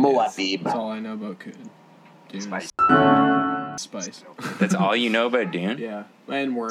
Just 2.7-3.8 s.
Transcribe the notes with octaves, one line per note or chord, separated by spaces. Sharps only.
E6
D3 A3 C#4 F#6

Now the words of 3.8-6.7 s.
spice. That's all you know about Dune. Yeah, and worm.